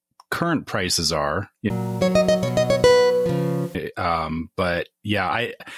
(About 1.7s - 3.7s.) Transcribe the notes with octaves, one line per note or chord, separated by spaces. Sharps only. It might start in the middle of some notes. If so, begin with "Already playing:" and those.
Already playing: A#2 F#3
A#2 F#3 C#5
D#5
D#5
B2 C#5
F#3
D#5
C#5
B2 F#3 B4
C#3 F3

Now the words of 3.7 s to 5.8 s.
Um, but yeah, I,